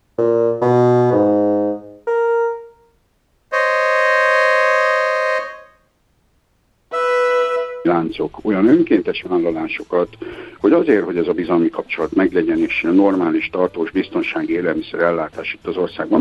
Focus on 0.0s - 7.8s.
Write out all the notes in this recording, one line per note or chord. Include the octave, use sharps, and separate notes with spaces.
A#2
B2
G#2
A#4
C5 C#5 D#5
B4 E5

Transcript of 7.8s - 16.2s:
láncok olyan önkéntes vállalásokat, hogy azért, hogy ez a bizalmi kapcsolat meglegyen, és normális, tartós, biztonsági élelmiszer ellátás itt az országban